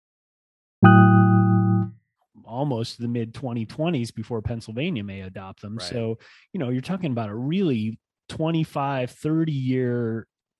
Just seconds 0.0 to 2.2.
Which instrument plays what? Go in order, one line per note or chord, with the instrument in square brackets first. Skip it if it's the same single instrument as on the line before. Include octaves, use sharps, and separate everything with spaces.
[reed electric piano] A2 F#3 E4 G5 D#6 F#6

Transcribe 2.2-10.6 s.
almost the mid 2020s before pennsylvania may adopt them Right. so you know you're talking about a really 25 30 year